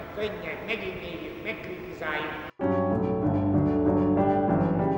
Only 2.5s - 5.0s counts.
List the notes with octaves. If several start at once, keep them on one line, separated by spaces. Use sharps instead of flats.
G2 F#3 C#4 G4
B1 A2 F#3 A3
G1 G2 D3 A3
D2 D3 F#3 A3 D4
G1 G2 D3 F#3
A2 G3 D4 G4
G1 F#2 E3
C#3 G3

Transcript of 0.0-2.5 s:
könnyen megítéljük, megkritizáljuk,